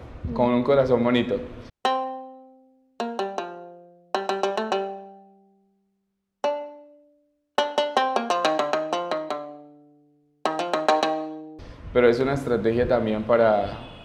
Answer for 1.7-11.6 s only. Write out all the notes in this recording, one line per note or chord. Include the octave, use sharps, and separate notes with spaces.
C4
A#3
G3
F3
G3
G3
G3
A3
G3
D4
D4
D4
C4
A#3
F3
D#3
D3
D#3
F3
D#3
D3
D#3
F3
D#3
D#3
D#3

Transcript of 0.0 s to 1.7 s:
con un corazón bonito.